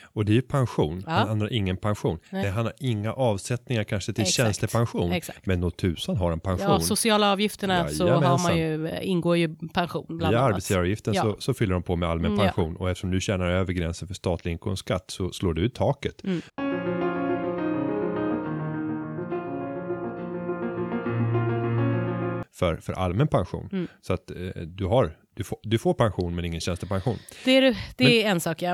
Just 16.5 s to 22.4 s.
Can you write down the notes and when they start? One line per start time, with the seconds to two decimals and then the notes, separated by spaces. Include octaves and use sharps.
16.58 C#4
16.72 F3
16.86 F3
17.01 F4
17.16 C#4
17.29 F3
17.44 F3
17.58 D#4
17.74 C#3
17.88 G#3
18.02 F3
18.16 D#4
18.31 A#3
18.46 D#3
18.59 D#3
18.74 D#4
18.89 A#3
19.03 D#3
19.18 F3
19.32 F4
19.46 C#3
19.61 C#4
19.76 F3
19.90 F4
20.04 A#3
20.18 F3
20.34 F3
20.48 F4
20.62 A#3
20.77 F3
20.92 A#3
21.06 A#2
21.20 A#2
21.34 F4
21.49 A#3
21.64 A#2
21.78 C#4
21.93 F3
22.07 F3
22.22 F4